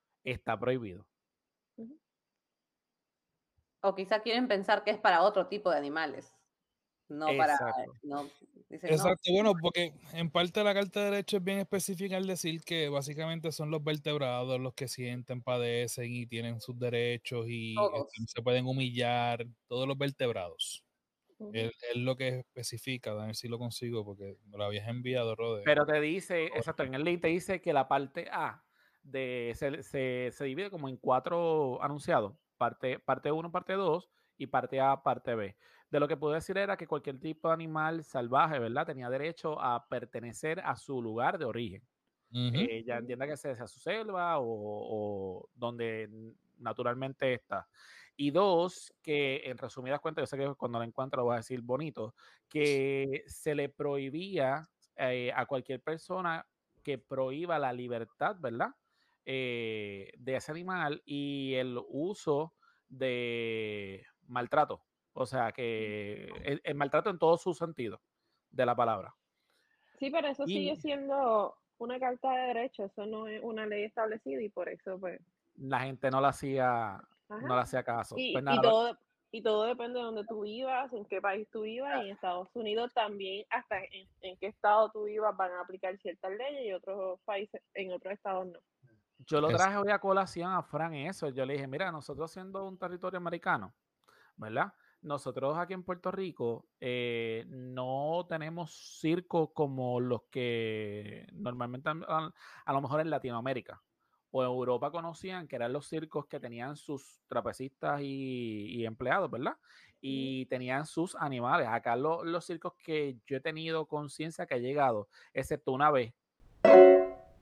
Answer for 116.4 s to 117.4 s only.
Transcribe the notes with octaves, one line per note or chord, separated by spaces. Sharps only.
C#4 F#4 C5 E5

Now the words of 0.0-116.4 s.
está prohibido. O quizá quieren pensar que es para otro tipo de animales. No para. No, Exacto, bueno, porque en parte la Carta de Derechos es bien específica al decir que básicamente son los vertebrados los que sienten, padecen y tienen sus derechos y este, se pueden humillar, todos los vertebrados. es, lo que especifica, a ver si lo consigo porque me lo habías enviado, Rode. Pero te dice, exacto, en el link te dice que la parte A de, se, se, se divide como en cuatro anunciados, parte 1, parte 2 y parte A, parte B. De lo que puedo decir era que cualquier tipo de animal salvaje, ¿verdad? Tenía derecho a pertenecer a su lugar de origen. Eh, ya entienda que sea su selva o, donde naturalmente está. Y dos, que en resumidas cuentas, yo sé que cuando lo encuentro lo voy a decir bonito, que se le prohibía eh, a cualquier persona que prohíba la libertad, ¿verdad? Eh, de ese animal y el uso de maltrato. O sea, que el, el maltrato en todo su sentido de la palabra. Sí, pero eso Y- sigue siendo una carta de derecho, eso no es una ley establecida y por eso, pues. La gente no le hacía, ajá. no le hacía caso. Y, Pues y todo, y todo depende de donde tú vivas, en qué país tú vivas, y en Estados Unidos también, hasta en, en qué estado tú vivas, van a aplicar ciertas leyes y otros países, en otros estados no. Yo lo traje hoy a colación a Fran eso. Yo le dije, mira, nosotros siendo un territorio americano, ¿verdad? Nosotros aquí en Puerto Rico eh, no tenemos circos como los que normalmente a, a lo mejor en Latinoamérica o en Europa conocían, que eran los circos que tenían sus trapecistas y, y empleados, ¿verdad? Y tenían sus animales. Acá lo- los circos que yo he tenido conciencia que ha llegado, excepto una vez,